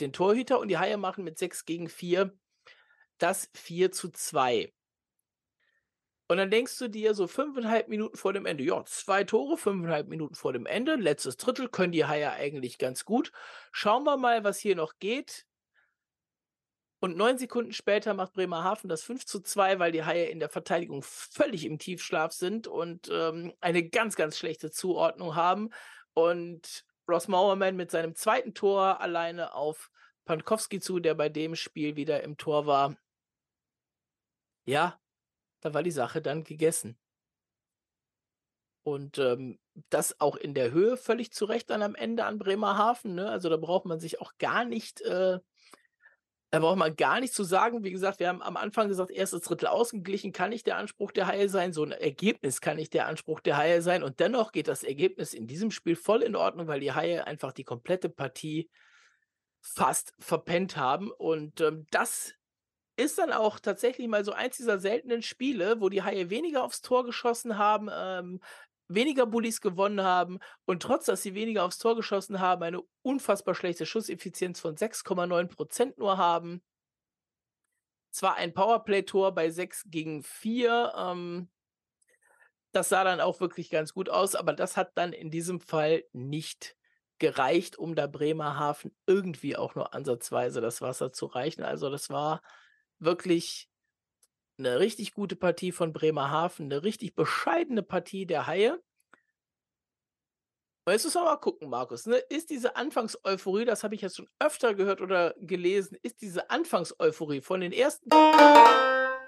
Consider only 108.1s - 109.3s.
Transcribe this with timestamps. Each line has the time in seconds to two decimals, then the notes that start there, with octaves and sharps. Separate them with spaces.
108.11 D#4
108.33 D#4
108.38 D4
108.55 A#3
108.65 C4